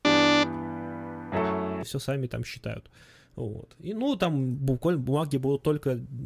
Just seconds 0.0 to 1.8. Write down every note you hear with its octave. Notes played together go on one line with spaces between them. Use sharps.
G2 E3 G3 B3 D4
F#2 F#3 A3 E4 A4